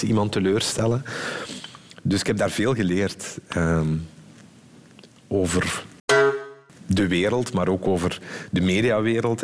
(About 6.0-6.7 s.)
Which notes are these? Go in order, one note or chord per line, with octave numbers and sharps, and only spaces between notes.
C#3 E4